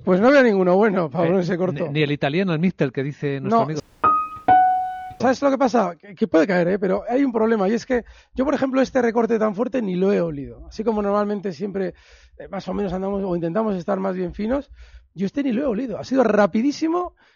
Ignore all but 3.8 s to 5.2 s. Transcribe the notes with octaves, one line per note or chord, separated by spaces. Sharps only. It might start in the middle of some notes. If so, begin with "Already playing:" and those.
D#6
F#5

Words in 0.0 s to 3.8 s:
Pues no veo ninguno bueno para ponerse corto. Ni, el italiano, el mister que dice nuestro no, amigo.